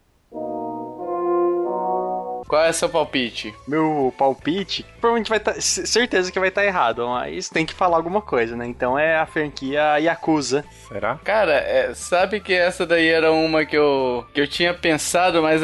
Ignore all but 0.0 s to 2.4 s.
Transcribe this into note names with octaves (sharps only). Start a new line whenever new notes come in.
B2 A#3 D#4
F3 B3 F4
F#3 B3 D#4 F#4